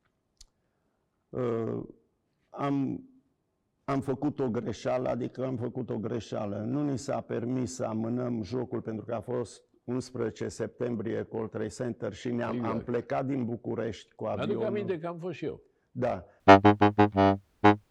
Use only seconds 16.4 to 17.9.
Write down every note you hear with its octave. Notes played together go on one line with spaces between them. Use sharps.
G2
G#2
G#2
G#2
G2
G#2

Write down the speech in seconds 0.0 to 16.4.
Uh, am, am făcut o greșeală, adică am făcut o greșeală. Nu ni s-a permis să amânăm jocul pentru că a fost 11 septembrie Call Trade Center și ne-am Exact. am plecat din București cu Aduc avionul. aminte că am fost și eu. Da,